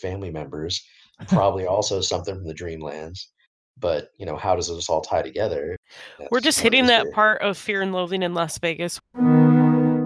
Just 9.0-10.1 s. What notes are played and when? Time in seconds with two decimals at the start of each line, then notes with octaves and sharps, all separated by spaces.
9.16 D#3 B3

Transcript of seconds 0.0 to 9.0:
family members. Probably also something from the Dreamlands. But you know, how does this all tie together? We're just hitting that part of Fear and Loathing in Las Vegas